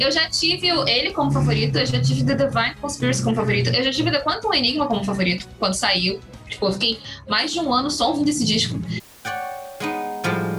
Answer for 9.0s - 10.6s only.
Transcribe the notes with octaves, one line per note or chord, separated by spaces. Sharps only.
C#5 D5 F#5 G5
G#3 B3 D#4
A2 F3 G3 G#3 G4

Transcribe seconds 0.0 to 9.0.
Eu já tive o- ele como favorito, eu já tive The Divine Conspiracy como favorito, eu já tive The Quantum Enigma como favorito quando saiu. Tipo, eu fiquei mais de um ano só ouvindo esse disco.